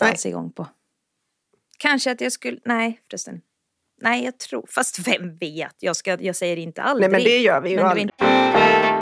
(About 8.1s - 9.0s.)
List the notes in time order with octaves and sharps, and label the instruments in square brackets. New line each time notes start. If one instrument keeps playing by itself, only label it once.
[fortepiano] A#2 G3 D4 A4 [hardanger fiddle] C4
[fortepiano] D#3 G3 A#3 F4 A4 [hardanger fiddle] A3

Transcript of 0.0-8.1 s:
Nej. alls igång på. Kanske att jag skulle... Nej, förresten. Nej, jag tror... Fast vem vet? Jag, ska, jag säger inte aldrig. Nej, men det gör vi ju men det var aldrig.